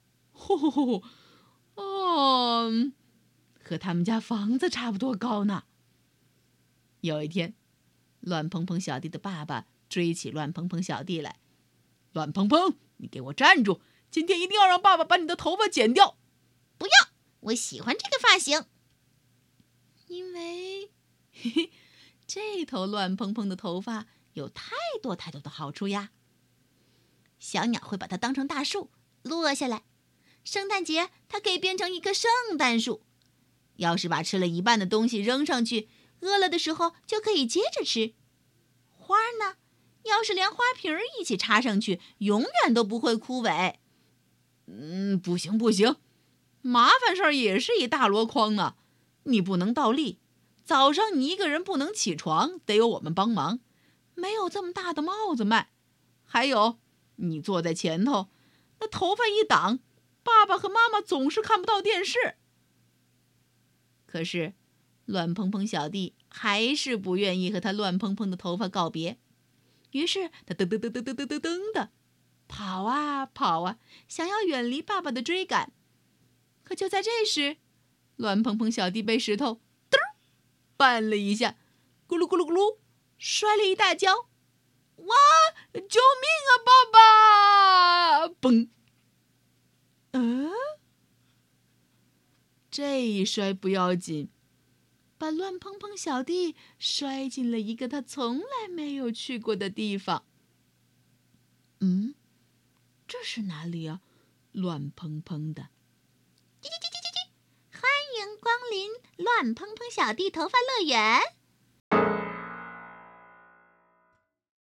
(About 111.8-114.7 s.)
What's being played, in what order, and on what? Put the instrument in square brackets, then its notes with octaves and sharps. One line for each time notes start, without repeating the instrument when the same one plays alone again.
[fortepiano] A#1 G#3 A#3 C#4 A4 D#6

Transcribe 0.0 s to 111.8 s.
呼呼呼，哦，和他们家房子差不多高呢。有一天。乱蓬蓬小弟的爸爸追起乱蓬蓬小弟来，乱蓬蓬，你给我站住！今天一定要让爸爸把你的头发剪掉。不要，我喜欢这个发型，因为嘿嘿，这头乱蓬蓬的头发有太多太多的好处呀。小鸟会把它当成大树落下来，圣诞节它可以变成一棵圣诞树。要是把吃了一半的东西扔上去。饿了的时候就可以接着吃。花呢，要是连花瓶一起插上去，永远都不会枯萎。嗯，不行不行，麻烦事儿也是一大箩筐呢。你不能倒立，早上你一个人不能起床，得有我们帮忙。没有这么大的帽子卖，还有你坐在前头，那头发一挡，爸爸和妈妈总是看不到电视。可是。乱蓬蓬小弟还是不愿意和他乱蓬蓬的头发告别，于是他噔噔噔噔噔噔噔噔的跑啊跑啊，想要远离爸爸的追赶。可就在这时，乱蓬蓬小弟被石头噔绊了一下，咕噜咕噜咕噜，摔了一大跤。哇！救命啊，爸爸！嘣！嗯，这一摔不要紧。把乱蓬蓬小弟摔进了一个他从来没有去过的地方。嗯，这是哪里啊？乱蓬蓬的。叽叽叽叽叽叽！欢迎光临乱蓬蓬小弟头发乐园。